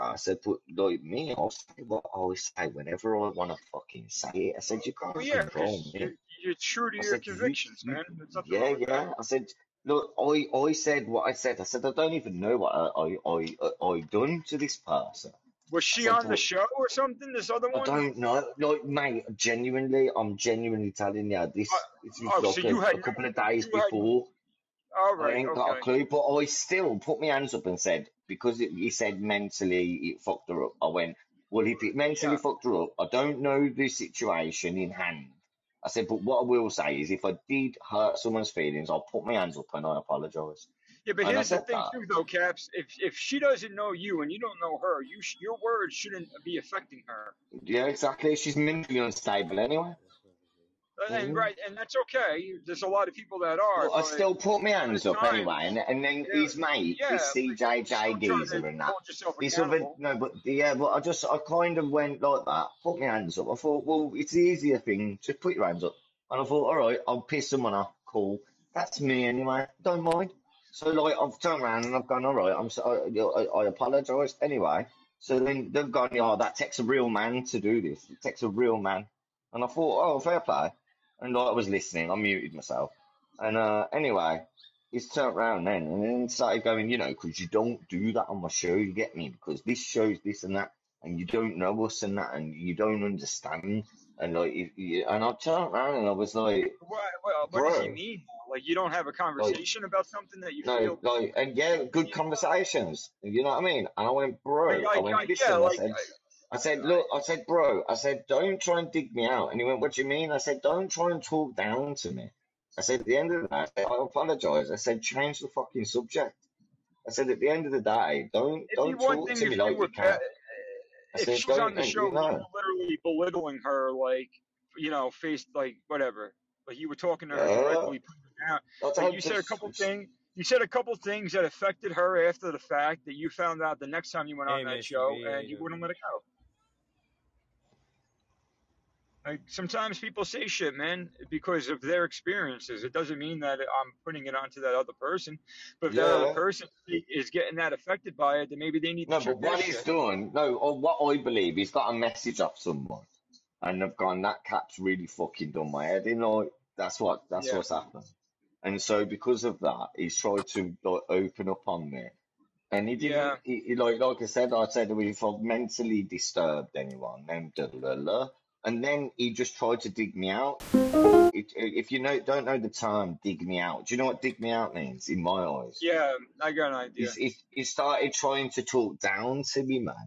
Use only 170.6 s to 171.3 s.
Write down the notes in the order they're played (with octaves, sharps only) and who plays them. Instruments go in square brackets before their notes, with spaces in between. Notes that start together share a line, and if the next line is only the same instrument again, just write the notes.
[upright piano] C4
D#4
G#4
F4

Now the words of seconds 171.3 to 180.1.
It, if you know don't know the term dig me out, do you know what dig me out means in my eyes? Yeah, I got an idea. He's, he, he started trying to talk down to me, man.